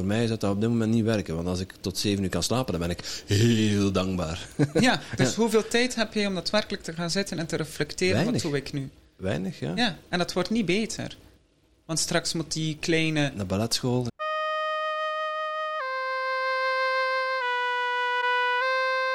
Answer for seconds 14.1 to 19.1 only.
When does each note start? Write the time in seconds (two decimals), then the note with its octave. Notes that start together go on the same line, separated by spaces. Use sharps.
14.20 D#5
15.80 C5
17.41 B4
18.22 B4
18.61 C5